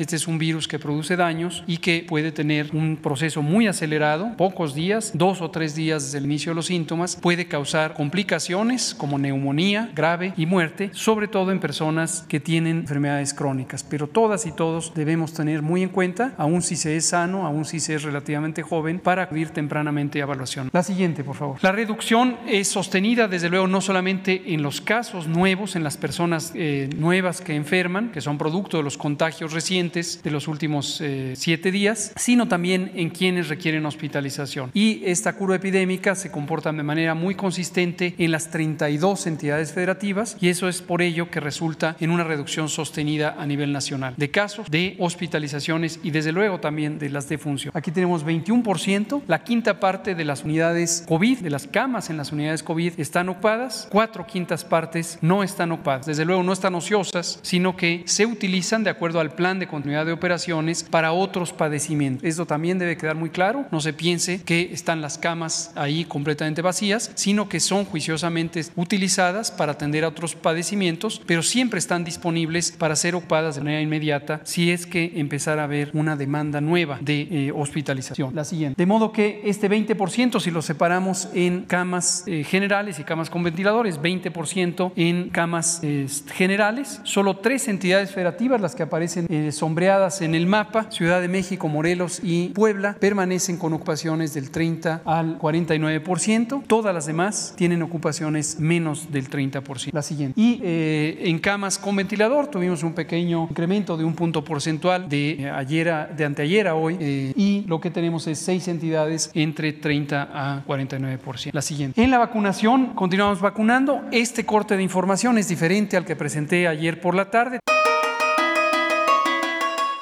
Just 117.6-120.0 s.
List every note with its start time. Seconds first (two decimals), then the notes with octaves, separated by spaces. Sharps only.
117.67 D#5
117.85 A#4
118.03 A#4
118.20 D#5
118.38 E4
118.55 D#5
118.73 E4
118.90 D#5
119.08 C#5
119.25 E4
119.43 E4
119.61 C#5
119.78 C#5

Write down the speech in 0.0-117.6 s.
Este es un virus que produce daños y que puede tener un proceso muy acelerado, pocos días, dos o tres días desde el inicio de los síntomas, puede causar complicaciones como neumonía grave y muerte, sobre todo en personas que tienen enfermedades crónicas. Pero todas y todos debemos tener muy en cuenta, aun si se es sano, aun si se es relativamente joven, para acudir tempranamente a evaluación. La siguiente, por favor. La reducción es sostenida, desde luego, no solamente en los casos nuevos, en las personas eh, nuevas que enferman, que son producto de los contagios recientes de los últimos eh, siete días, sino también en quienes requieren hospitalización. Y esta curva epidémica se comporta de manera muy consistente en las 32 entidades federativas y eso es por ello que resulta en una reducción sostenida a nivel nacional de casos, de hospitalizaciones y desde luego también de las defunciones. Aquí tenemos 21%, la quinta parte de las unidades COVID, de las camas en las unidades COVID están ocupadas, cuatro quintas partes no están ocupadas. Desde luego no están ociosas, sino que se utilizan de acuerdo al plan de continuidad de operaciones para otros padecimientos. Esto también debe quedar muy claro. No se piense que están las camas ahí completamente vacías, sino que son juiciosamente utilizadas para atender a otros padecimientos, pero siempre están disponibles para ser ocupadas de manera inmediata si es que empezara a haber una demanda nueva de eh, hospitalización. La siguiente. De modo que este 20%, si lo separamos en camas eh, generales y camas con ventiladores, 20% en camas eh, generales, solo entidades federativas, las que aparecen eh, sombreadas en el mapa, Ciudad de México, Morelos y Puebla, permanecen con ocupaciones del 30 al 49%. Todas las demás tienen ocupaciones menos del 30%. La siguiente. Y en camas con ventilador tuvimos un pequeño incremento de un punto porcentual de ayer a, de anteayer a hoy y lo que tenemos es seis entidades entre 30 a 49%. La siguiente. En la vacunación continuamos vacunando. Este corte de información es diferente al que presenté ayer por la tarde.